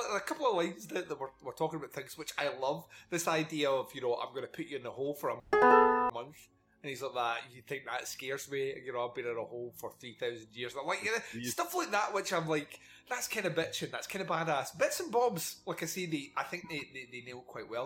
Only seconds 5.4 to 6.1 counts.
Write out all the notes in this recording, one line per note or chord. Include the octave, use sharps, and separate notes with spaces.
G#4
B3
A4